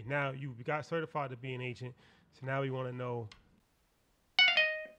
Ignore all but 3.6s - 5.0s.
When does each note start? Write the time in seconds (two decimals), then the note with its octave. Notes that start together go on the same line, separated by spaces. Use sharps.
4.39 F#5
4.48 F5
4.57 D#5